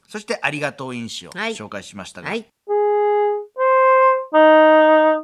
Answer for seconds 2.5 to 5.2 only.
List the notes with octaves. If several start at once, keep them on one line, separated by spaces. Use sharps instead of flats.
G#4
C5
D#4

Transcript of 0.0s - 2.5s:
そしてありがとう因子をはい。紹介しましたが、はい。